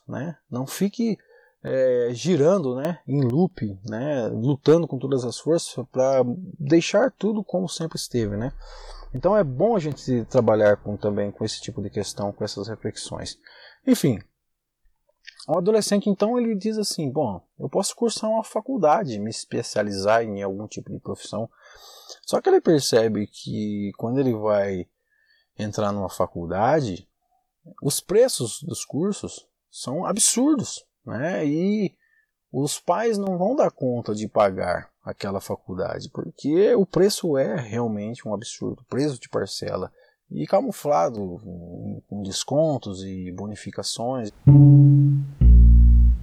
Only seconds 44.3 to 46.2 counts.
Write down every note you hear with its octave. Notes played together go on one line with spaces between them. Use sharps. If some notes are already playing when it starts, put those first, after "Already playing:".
C#3 D4
A#1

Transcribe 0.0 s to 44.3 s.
né? Não fique é, girando, né, em loop, né, lutando com todas as forças para deixar tudo como sempre esteve, né? Então é bom a gente trabalhar com, também com esse tipo de questão, com essas reflexões. Enfim, o adolescente então ele diz assim, bom, eu posso cursar uma faculdade, me especializar em algum tipo de profissão. Só que ele percebe que quando ele vai entrar numa faculdade, os preços dos cursos são absurdos, né? E os pais não vão dar conta de pagar aquela faculdade, porque o preço é realmente um absurdo, preço de parcela e camuflado com descontos e bonificações